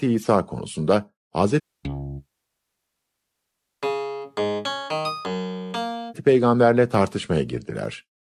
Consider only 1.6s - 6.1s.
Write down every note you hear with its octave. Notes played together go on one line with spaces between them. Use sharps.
C#2
C#3
G#2
C#4
D#3
D#6
F#2
A#3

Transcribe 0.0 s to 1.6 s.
İsa konusunda Hz.